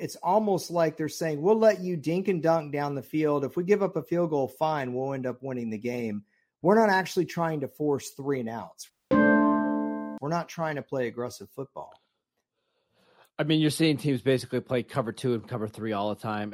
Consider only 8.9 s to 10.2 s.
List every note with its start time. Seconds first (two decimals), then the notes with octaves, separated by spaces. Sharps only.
9.11 A3 D4 C5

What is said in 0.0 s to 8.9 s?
It's almost like they're saying, "We'll let you dink and dunk down the field. If we give up a field goal, fine, we'll end up winning the game." We're not actually trying to force three and outs.